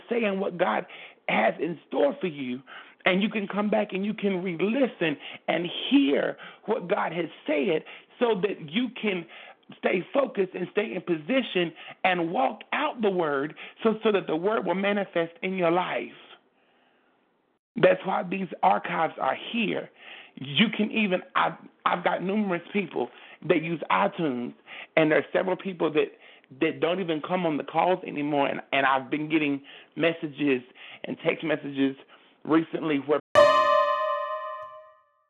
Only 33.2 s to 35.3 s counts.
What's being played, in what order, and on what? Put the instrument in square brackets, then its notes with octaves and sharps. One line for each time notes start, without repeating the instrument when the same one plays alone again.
[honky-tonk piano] D5 D#5 C6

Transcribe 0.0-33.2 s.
say and what God has in store for you. And you can come back and you can re listen and hear what God has said so that you can stay focused and stay in position and walk out the word so, so that the word will manifest in your life. That's why these archives are here. You can even, I've, I've got numerous people that use iTunes, and there are several people that that don't even come on the calls anymore. And, and I've been getting messages and text messages recently where